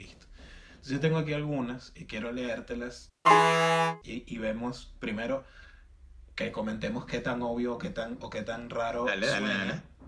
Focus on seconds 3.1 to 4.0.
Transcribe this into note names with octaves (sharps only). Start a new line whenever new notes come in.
E3 G#4 C6